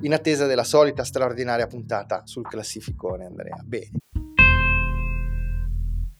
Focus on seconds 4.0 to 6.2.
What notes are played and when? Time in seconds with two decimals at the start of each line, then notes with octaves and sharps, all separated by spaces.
4.15 D#4
4.39 E1 D#2 C5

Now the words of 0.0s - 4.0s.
in attesa della solita straordinaria puntata sul classificone Andrea. Bene.